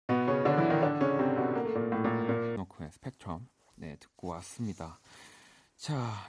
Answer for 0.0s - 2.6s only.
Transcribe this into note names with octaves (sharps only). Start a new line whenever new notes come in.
B2 B3
C#3 C#4
D3 D4
E3 E4
D#3 D#4
D3 D4
C#3 C#4
C3 C4
B2 B3
A#3
A3
A#2 A#3
A2 A3
A#2 A#3
A#2 A#3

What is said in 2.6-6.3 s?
워커의 스펙트럼. 네, 듣고 왔습니다. 자,